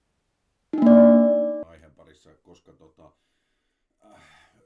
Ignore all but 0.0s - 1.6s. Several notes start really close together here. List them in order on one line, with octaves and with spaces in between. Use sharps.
D#4 D4 A#3 D5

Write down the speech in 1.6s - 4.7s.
aiheen parissa, koska tota, äh,